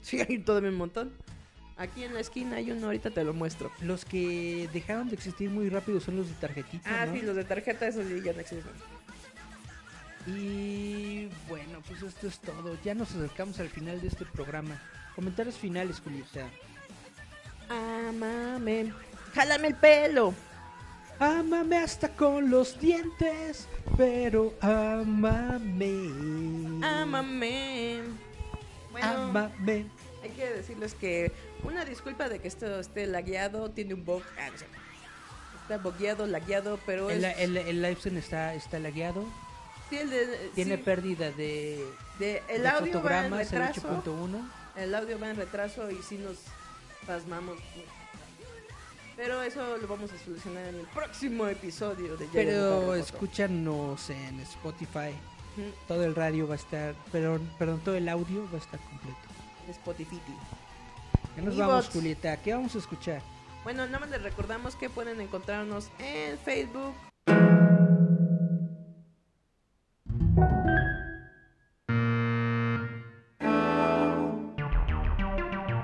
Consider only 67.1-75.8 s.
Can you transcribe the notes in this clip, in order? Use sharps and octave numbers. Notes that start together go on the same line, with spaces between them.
E3 F3 G#3
C2 A#2
C#2 G2 E3
D3 D#3 F#4 F#5
B2 F3 G#3 C4
E1 A1 F2 C3 E4 G6
D3 G#6
A#2
E2 A3 D4
D3
E1
D#2
D1
G3
F4
G3
A#2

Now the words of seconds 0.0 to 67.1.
Sí, hay todavía un montón. Aquí en la esquina hay uno, ahorita te lo muestro. Los que dejaron de existir muy rápido son los de tarjetita, Ah, ¿no? sí, los de tarjeta, esos ya no existen. Y bueno, pues esto es todo. Ya nos acercamos al final de este programa. Comentarios finales, Julieta. Amame. Jálame el pelo. Ámame hasta con los dientes, pero ámame. Amame. Bueno, Ámame. hay que decirles que una disculpa de que esto esté lagueado, tiene un bug. Ah, no sé. Está bogueado, lagueado, pero El, es... el, el está, está lagueado. sí, el de- Tiene sí, pérdida de, de- el de audio va en el retraso. 8.1. El audio va en retraso y sí nos pasmamos. Pero eso lo vamos a solucionar en el próximo episodio de Ya Pero escúchanos en Spotify. Todo el radio va a estar, perdón, perdón, todo el audio va a estar completo. Spotify. Ya nos vamos. Julieta. ¿Qué vamos a escuchar? Bueno, nada más les recordamos que pueden encontrarnos en Facebook